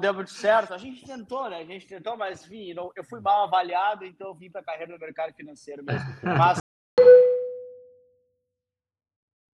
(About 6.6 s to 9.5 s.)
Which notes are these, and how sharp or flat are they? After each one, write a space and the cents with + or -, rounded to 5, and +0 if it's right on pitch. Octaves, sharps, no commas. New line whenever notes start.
B4 +15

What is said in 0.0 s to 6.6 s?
deu muito certo. A gente tentou, né? A gente tentou, mas enfim, eu fui mal avaliado, então vim para a carreira no mercado financeiro mesmo. Mas